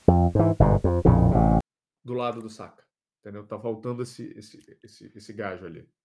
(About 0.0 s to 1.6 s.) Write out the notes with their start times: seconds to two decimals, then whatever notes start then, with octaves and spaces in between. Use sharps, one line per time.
0.08 F2
0.35 G#2 E3
0.60 G1 G#2 B2
0.84 F2
1.05 A#1 F2 A2 C#3
1.31 A1 C3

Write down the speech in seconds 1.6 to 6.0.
do lado do Saka. Entendeu? Tá faltando esse, esse, esse, esse gajo ali.